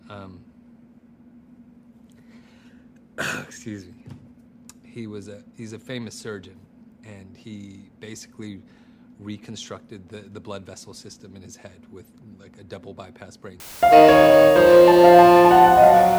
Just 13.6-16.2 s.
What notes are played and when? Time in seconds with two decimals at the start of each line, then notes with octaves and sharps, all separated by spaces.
13.83 F5
13.92 D#3 D#5
14.08 C#5
14.56 F3 C5
14.88 A5
15.04 F5
15.19 A5
15.45 A5
15.51 F#5
15.66 F#5
15.77 D#5
15.82 F#3 F5